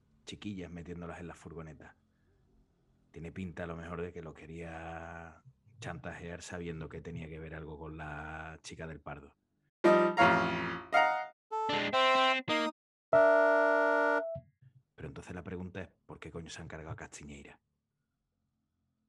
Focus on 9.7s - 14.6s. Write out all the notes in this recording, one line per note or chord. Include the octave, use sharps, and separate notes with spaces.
F3 G3 D#4 D#5
A1 F2 F4 C#5 F5 A#5
D#5 F5 F#5 A#5
A4
G#3 D4
C4 C5 E5 G5
C4
A#3 D#4 D#6
D4 A#4 E5